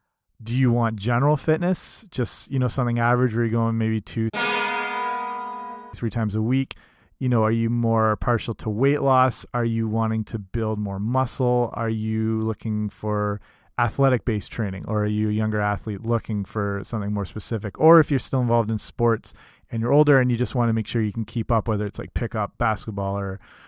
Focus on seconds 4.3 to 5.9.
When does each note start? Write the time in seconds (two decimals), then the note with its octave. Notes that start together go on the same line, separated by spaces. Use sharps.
4.33 G#3 A#3 B3